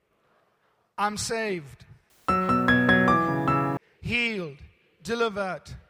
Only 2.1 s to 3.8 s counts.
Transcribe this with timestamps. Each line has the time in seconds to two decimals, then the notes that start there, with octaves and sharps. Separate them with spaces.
2.28 F#3 E6
2.49 B2 E6
2.68 B2 G#6
2.89 F#3 G#6
3.08 E3 D6
3.28 C#3
3.48 C#3 E6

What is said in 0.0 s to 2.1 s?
I'm saved,